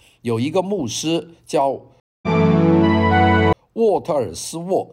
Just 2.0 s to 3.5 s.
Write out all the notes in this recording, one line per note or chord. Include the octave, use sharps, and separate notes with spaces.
F#2 E3 A3 D6
B5
F#5